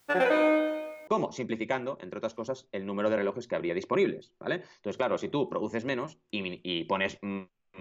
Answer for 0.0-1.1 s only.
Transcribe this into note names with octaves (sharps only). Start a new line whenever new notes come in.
D4
F#3
C4
B4
D#4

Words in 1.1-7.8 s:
¿Cómo? Simplificando, entre otras cosas, el número de relojes que habría disponibles, ¿vale? Entonces, claro, si tú produces menos y, pones Mm,